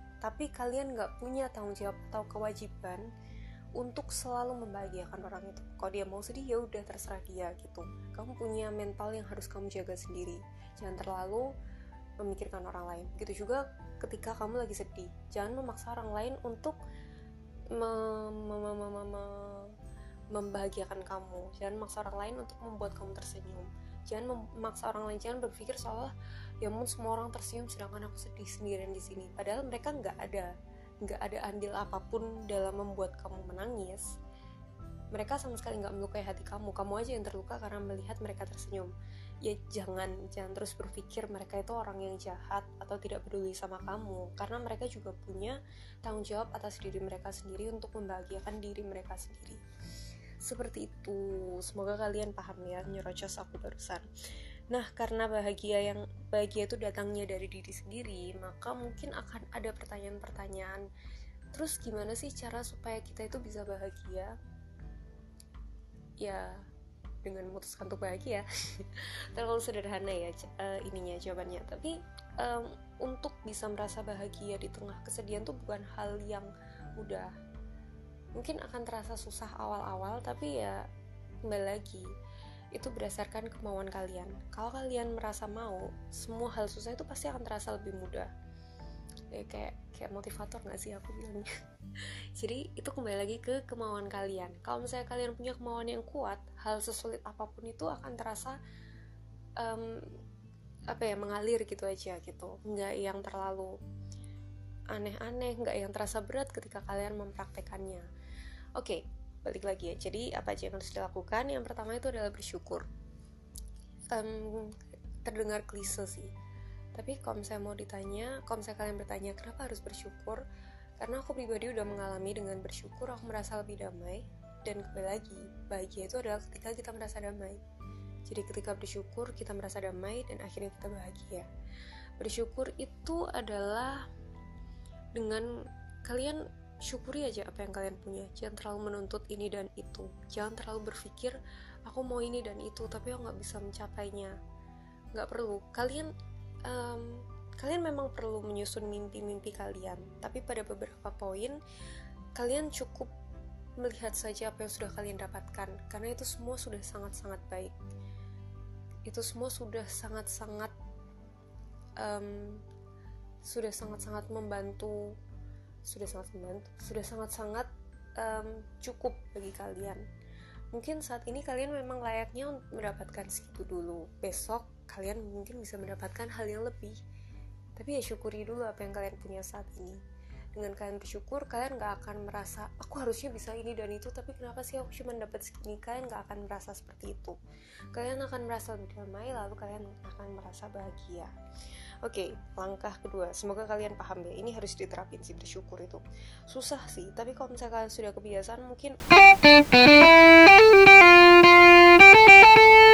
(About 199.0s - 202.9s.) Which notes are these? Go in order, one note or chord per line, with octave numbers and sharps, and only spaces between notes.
F4
G4
D4
B3
D4
E4
G4
A4
G4
G4
F4
F4
G4
A4
G4
A4
A4